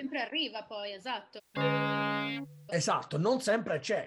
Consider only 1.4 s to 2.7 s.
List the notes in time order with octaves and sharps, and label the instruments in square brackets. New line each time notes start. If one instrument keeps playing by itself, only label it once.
[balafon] D3 B4 [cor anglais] G#3 [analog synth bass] C#4 [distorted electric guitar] F5 A#5